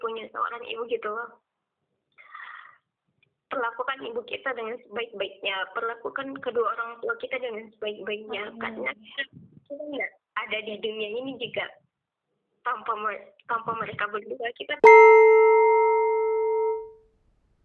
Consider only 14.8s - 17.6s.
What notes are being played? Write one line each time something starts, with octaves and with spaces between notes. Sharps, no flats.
A4 A#5 C7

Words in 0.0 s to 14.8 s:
punya seorang ibu gitu perlakukan ibu kita dengan sebaik-baiknya perlakukan kedua orang tua kita dengan sebaik-baiknya hmm. karena kita nggak ada di dunia ini jika tanpa tanpa mereka berdua kita